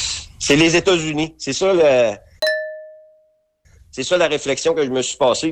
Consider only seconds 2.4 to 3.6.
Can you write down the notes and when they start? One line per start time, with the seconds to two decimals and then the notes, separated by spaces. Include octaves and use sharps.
2.42 D#5 A6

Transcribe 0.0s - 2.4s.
c'est les États-Unis. C'est ça, le,